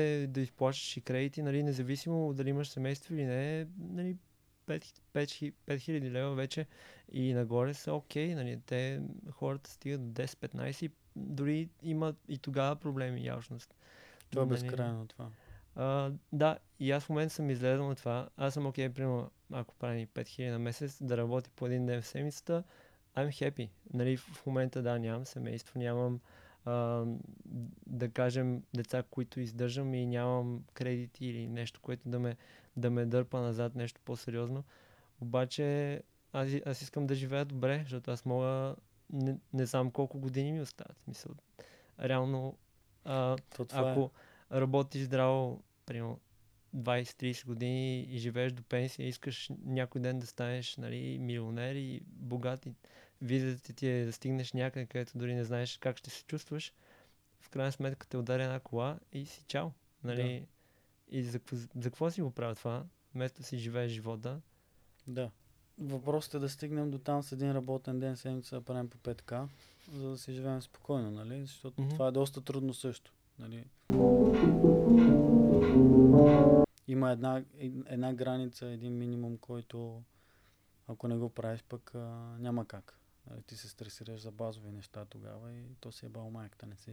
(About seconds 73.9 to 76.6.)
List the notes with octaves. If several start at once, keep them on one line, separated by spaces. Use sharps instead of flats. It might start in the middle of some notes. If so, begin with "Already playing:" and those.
Already playing: C2 G3
B3
A3
E3
E3
A#3
D3
A#3
E2
C3
C3
D3
C#4